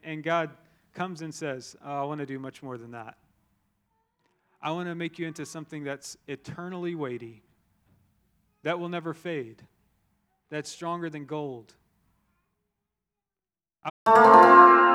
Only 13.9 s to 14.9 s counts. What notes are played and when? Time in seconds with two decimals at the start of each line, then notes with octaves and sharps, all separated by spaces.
14.06 A3
14.15 A#3
14.24 C4
14.33 F4
14.43 C4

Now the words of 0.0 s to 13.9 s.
and God comes and says, oh, I want to do much more than that. I want to make you into something that's eternally weighty, that will never fade, that's stronger than gold. I